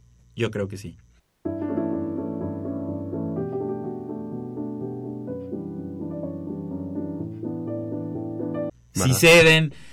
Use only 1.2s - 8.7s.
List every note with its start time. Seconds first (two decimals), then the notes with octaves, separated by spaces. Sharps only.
1.45 G2 E4
1.61 D4
1.69 E3 A3 C#4
1.77 E4
1.93 G2 D4
2.16 E3 A3 C#4
2.41 G2 E4
2.65 E3 A3 C#4
2.88 G2
3.12 E3 A3 C#4
3.36 B2 G4
3.52 G4
3.60 A3 D4
3.69 G4
3.84 B2 F#4
4.09 A3 D4
4.32 B2
4.56 A3 D4
4.80 B2 G4
5.03 A3 D4
5.27 F#2 B4
5.52 E3 G3 D4
5.76 F#2
5.99 E3 G3 D4
6.11 D5
6.23 F#2 C#5
6.47 E3 G3 D4
6.71 F#2
6.95 E3 G3 D4
7.20 A2
7.43 E3 B3 D4
7.67 A2 D5
7.91 E3 B3 D4
8.15 A2
8.39 E3 B3 D4
8.54 D5